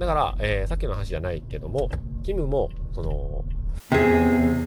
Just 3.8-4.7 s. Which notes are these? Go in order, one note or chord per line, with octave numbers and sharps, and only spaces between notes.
E2 C3 G#4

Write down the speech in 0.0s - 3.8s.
だから、えー、さっきの話じゃないけども、キムも、その、